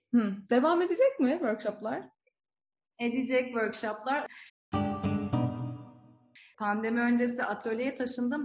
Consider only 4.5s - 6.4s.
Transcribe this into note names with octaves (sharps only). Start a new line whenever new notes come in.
G2 D3 G#3 D4 G4
G2 D3 G#3 D4
B2 B3 D4 D#4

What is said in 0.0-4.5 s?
Hı. Devam edecek mi workshoplar? Edecek workshoplar.